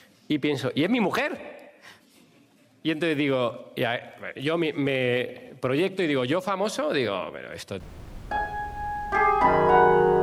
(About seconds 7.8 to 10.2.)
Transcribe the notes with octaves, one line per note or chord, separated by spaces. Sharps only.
G#5
G4 G#4
F#2 D#3 B5
F#5 A#5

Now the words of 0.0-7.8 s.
Y pienso, ¿y es mi mujer? Y entonces digo, ya, yo me, me proyecto y digo, yo famoso, digo, pero esto